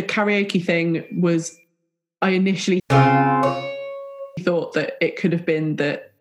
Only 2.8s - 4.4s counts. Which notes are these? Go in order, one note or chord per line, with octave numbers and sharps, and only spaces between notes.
C#3 C4 F4
C#5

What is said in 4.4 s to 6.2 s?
thought that it could have been that